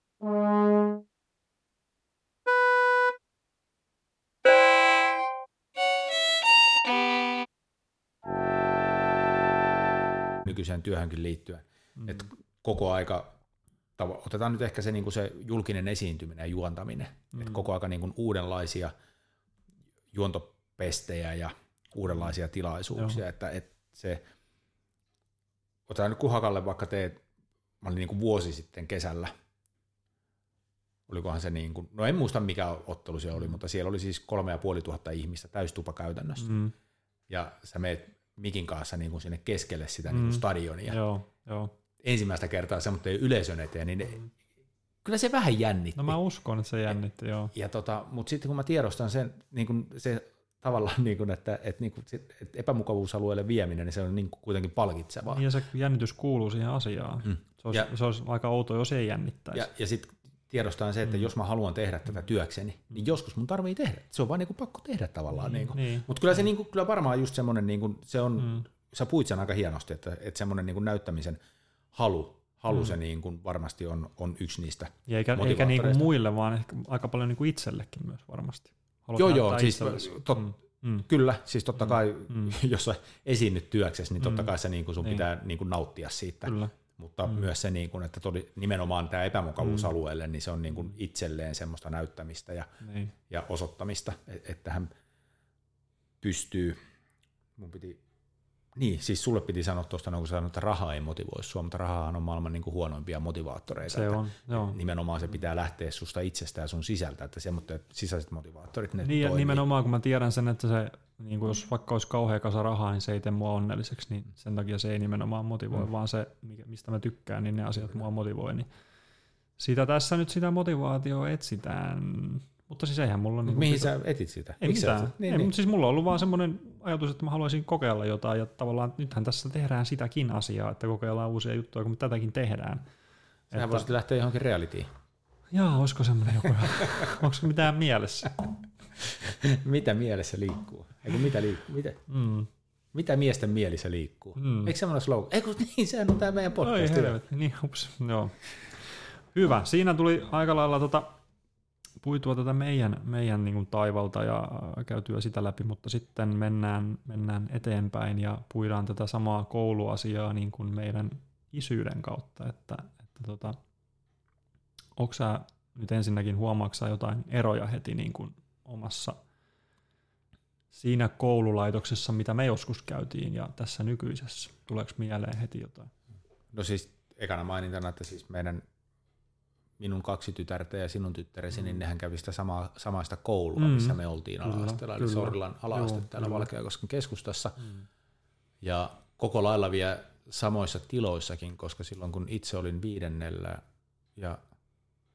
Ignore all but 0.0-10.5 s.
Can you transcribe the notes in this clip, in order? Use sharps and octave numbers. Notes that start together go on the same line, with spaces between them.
G#3
B4
E4 C5 D5 G5 C6
C#5 F#5
E5
A#5
B3 G4
F#1 F#4 E5 G5 A5